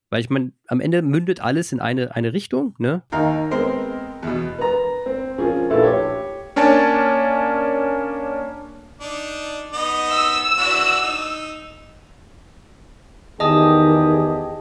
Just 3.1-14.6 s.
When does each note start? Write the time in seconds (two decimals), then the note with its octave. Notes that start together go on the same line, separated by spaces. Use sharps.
3.12 D#2 D#4 A#4 F5 A#5
3.51 G#3 B3 C4 A#4 C5
4.23 E2 B2
4.59 B4 A#5
5.06 C4
5.38 F3 C#4 F4 G#4 A#4
5.70 A#1 A3 E4 A4 B4 A5
5.82 G4 C#5
6.56 A#3 C#4 D4 G#5 A5
9.01 D4 D#4
9.73 B3 D#4 D#5
10.10 E6
10.57 E3 D4 F#4
11.02 D#4
13.40 E2 D#3 G4 G#4 D#5 A5 D#6